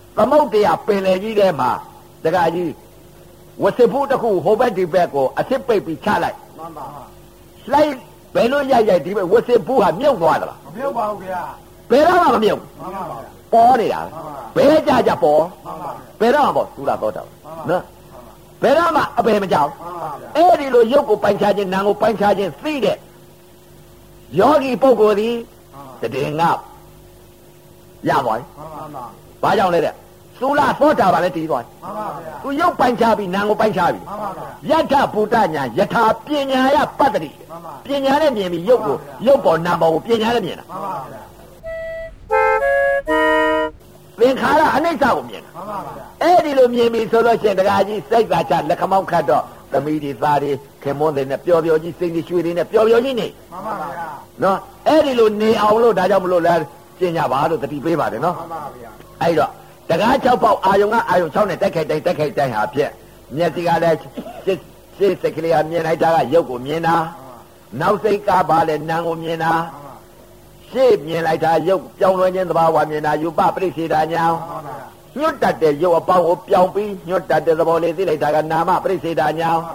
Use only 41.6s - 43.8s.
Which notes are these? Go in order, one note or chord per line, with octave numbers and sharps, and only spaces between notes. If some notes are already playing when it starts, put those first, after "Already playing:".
E5
A4 C5 G#5
C#5 F5
D#4 A#4 D#5 B5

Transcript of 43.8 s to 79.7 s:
သင်္ခါရအနိစ္စကိုမြင်တာမှန်ပါဗျာအဲ့ဒီလိုမြင်ပြီဆိုလို့ရှိရင်တရားကြီးစိတ်သာချလက်ခမောင်းခတ်တော့သမီးတွေသားတွေခင်မွန်းတွေနဲ့ပျော်ပျော်ကြီးစိတ်တွေရွှေတွေနဲ့ပျော်ပျော်ကြီးနေမှန်ပါဗျာနော်အဲ့ဒီလိုနေအောင်လို့ဒါကြောင့်မလို့လဲကျင့်ကြပါလို့တတိပေးပါတယ်နော်မှန်ပါဗျာအဲ့တော့ တကား6ပေါက်အာယုံကအာယုံ6နဲ့တက်ခိုက်တိုင်းတက်ခိုက်တိုင်းဟာဖြစ် မျက်စိကလည်းစစ်စစ်စိတ်ကလေးကမြင်လိုက်တာကရုပ်ကိုမြင်တာနောက်စိတ်ကပါလဲနာမ်ကိုမြင်တာရှေ့မြင်လိုက်တာရုပ်ပြောင်းလဲခြင်းသဘာဝမြင်တာယူပပရိစ္ဆေဒညာမှန်ပါဗျာညွတ်တတ်တဲ့ရုပ်အပေါင်းကိုပြောင်းပြီးညွတ်တတ်တဲ့သဘောလေးသိလိုက်တာကနာမပရိစ္ဆေဒညာ